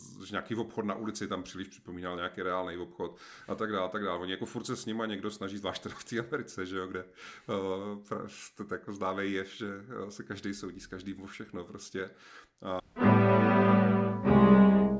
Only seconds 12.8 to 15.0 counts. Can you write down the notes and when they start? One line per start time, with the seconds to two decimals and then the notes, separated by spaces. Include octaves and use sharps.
12.98 A2 G3 B3
14.24 C2 G#3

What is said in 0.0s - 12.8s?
že nějaký obchod na ulici tam příliš připomínal nějaký reálný obchod a tak dále, tak dále. Oni jako furt se s nimi někdo snaží, zvlášť teda v té Americe, že jo, kde uh, to jako zdávají je, že uh, se každý soudí s každým o všechno prostě,